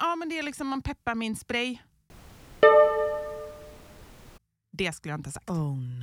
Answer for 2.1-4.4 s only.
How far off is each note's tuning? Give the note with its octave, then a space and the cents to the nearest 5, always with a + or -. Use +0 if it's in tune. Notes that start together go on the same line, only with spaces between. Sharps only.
A4 -10 D5 +35